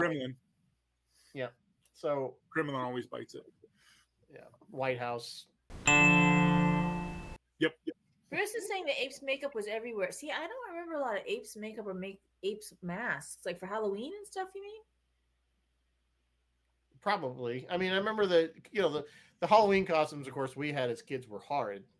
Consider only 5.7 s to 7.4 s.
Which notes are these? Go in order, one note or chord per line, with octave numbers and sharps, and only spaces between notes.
D3 F3 E7